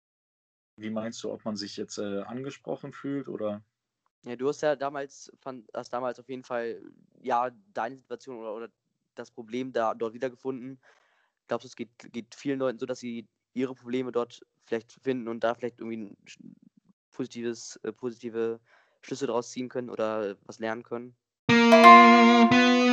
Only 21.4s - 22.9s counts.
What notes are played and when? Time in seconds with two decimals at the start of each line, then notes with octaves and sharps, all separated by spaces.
21.49 A#3
21.72 E4
21.84 F4
22.52 B3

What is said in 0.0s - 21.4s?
wie meinst du, ob man sich jetzt äh, angesprochen fühlt oder? Ja, du hast ja damals, fand, hast damals auf jeden Fall, ja, deine Situation oder, oder das Problem da dort wiedergefunden. Glaubst du, es geht, geht vielen Leuten so, dass sie ihre Probleme dort vielleicht finden und da vielleicht irgendwie ein positives, äh, positive Schlüsse daraus ziehen können oder was lernen können?